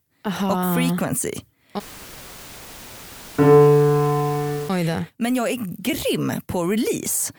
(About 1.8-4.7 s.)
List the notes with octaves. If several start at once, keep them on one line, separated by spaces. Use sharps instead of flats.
D3